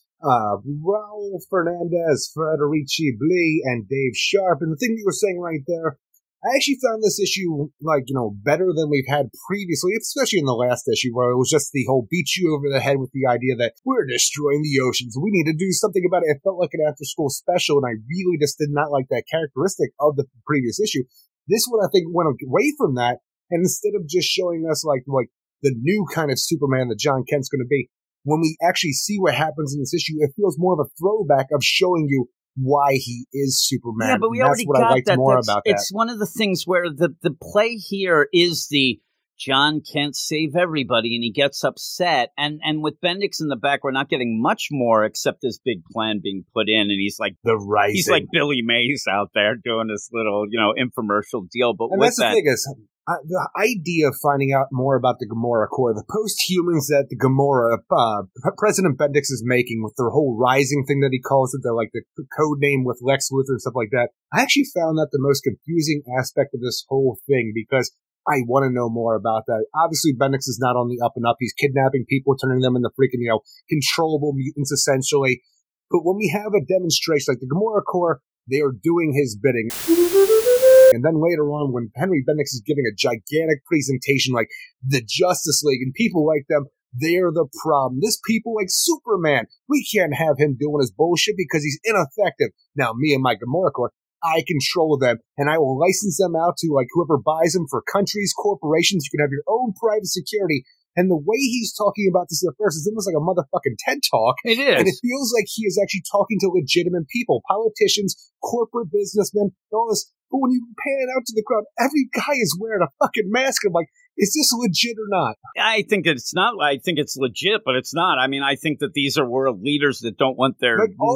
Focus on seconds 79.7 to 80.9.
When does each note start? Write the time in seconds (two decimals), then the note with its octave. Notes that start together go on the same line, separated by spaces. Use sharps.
79.88 E4
79.96 F4
80.13 G4
80.28 A4
80.45 B4
80.60 C5